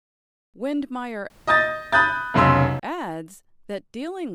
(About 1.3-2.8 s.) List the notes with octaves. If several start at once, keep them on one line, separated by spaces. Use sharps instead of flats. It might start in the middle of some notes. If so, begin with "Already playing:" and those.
D#5 D#6 G6 A6
B5 D#6 F#6 G6 A6
F1 B1 C#3 C6 E6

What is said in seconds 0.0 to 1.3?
Windmeyer